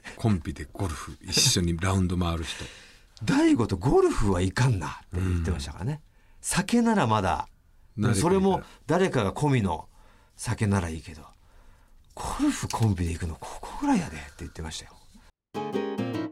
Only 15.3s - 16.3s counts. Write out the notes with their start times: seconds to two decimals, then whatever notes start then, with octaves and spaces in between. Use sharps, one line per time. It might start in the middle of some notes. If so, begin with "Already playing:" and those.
15.54 D3 A3 G#4 G#5
15.73 G#3 C#4 G4 G#4 A#4
15.98 A#2 A#3 C4 F4
16.13 A#2 F3 C#4 D#4 E4